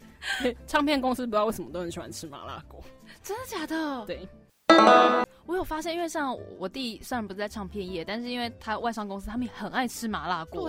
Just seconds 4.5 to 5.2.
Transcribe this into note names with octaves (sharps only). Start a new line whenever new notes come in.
E4
A3
B3